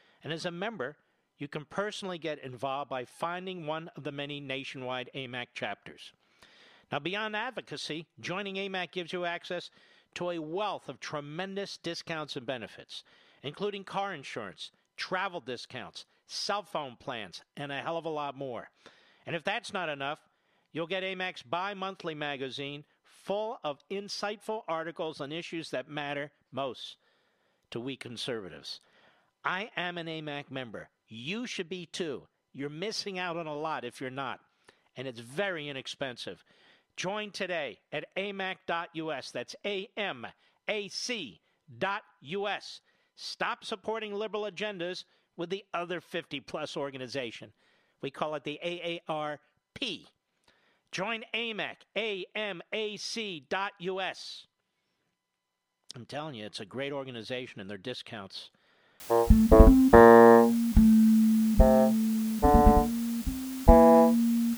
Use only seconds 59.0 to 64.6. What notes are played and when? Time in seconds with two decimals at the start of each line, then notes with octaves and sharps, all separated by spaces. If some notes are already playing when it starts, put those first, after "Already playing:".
59.10 A#2
59.30 A3
59.51 A2 C4
59.60 A#3
59.67 C4
59.93 A#2 A#3
60.77 A3
61.59 C3 A3
62.43 D3 C4
62.54 A#3
62.66 A3
62.77 A#3
63.27 C4
63.68 E3 A#3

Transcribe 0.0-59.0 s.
and as a member, you can personally get involved by finding one of the many nationwide AMAC chapters. Now, beyond advocacy, joining AMAC gives you access to a wealth of tremendous discounts and benefits, including car insurance, travel discounts, cell phone plans, and a hell of a lot more. And if that's not enough, you'll get AMAC's bi monthly magazine full of insightful articles on issues that matter most to we conservatives. I am an AMAC member. You should be too. You're missing out on a lot if you're not, and it's very inexpensive. Join today at amac.us. That's A-M-A-C.us. Stop supporting liberal agendas with the other 50 plus organization. We call it the AARP. Join AMAC, A-M-A-C.us. I'm telling you, it's a great organization, and their discounts